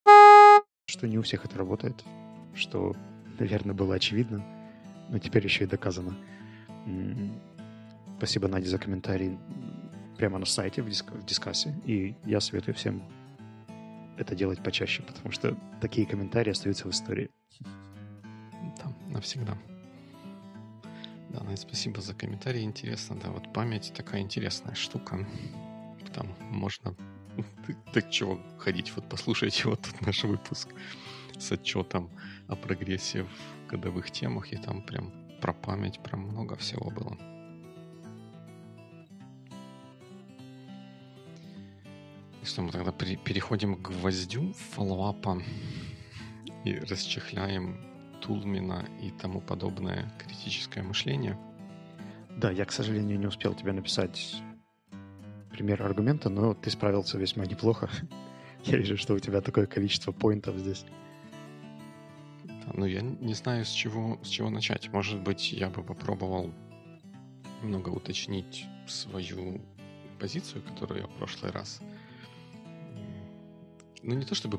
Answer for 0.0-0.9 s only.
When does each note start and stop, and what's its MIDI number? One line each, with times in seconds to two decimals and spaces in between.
0.07 0.57 68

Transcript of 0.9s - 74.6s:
что не у всех это работает, что, наверное, было очевидно, но теперь еще и доказано. Спасибо, Надя, за комментарий прямо на сайте в, диск в дискассе. И я советую всем это делать почаще, потому что такие комментарии остаются в истории. Да, навсегда. Да, Надя, спасибо за комментарий. Интересно, да, вот память такая интересная штука там можно... Так чего ходить, вот послушайте вот тут наш выпуск с отчетом о прогрессе в годовых темах, и там прям про память, про много всего было. И что, мы тогда переходим к гвоздю фоллоуапа и расчехляем Тулмина и тому подобное критическое мышление. Да, я, к сожалению, не успел тебе написать пример аргумента, но ты справился весьма неплохо. Я вижу, что у тебя такое количество поинтов здесь. Ну, я не знаю, с чего, с чего начать. Может быть, я бы попробовал немного уточнить свою позицию, которую я в прошлый раз ну не то чтобы